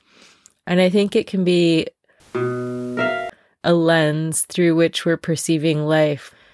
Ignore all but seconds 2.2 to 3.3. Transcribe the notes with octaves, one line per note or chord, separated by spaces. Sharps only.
B2
A#4 E5 F5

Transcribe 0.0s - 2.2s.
And I think it can be